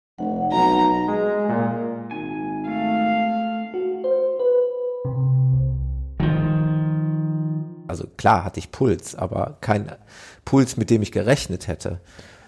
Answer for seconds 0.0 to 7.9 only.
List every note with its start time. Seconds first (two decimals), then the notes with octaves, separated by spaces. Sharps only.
0.18 F1 F#5
0.52 B1 A#5
1.07 G#3
1.48 A#2
2.11 G#1 G#5
2.68 A3 F5
3.74 F#4
4.04 C5
4.39 B4
5.05 C3
5.53 C2
6.20 D#3 F3